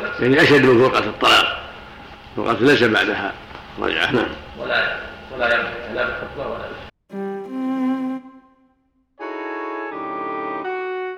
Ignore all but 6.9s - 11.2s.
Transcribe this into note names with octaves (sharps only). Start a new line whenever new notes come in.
G3
C4
D#4 E4 F#4 G#4 A4 C#5
F#2 A2 D3 D#4 G4
F#4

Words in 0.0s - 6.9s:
يعني أشد من فرقة الطلاق. فرقة ليس بعدها رجعة. نعم. ولا ولا يملك لا بخطبة ولا